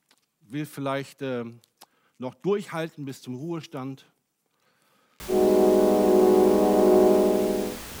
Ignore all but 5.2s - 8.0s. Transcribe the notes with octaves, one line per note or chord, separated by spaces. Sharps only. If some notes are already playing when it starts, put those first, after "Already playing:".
G3 G#3 B3 D#4 F#4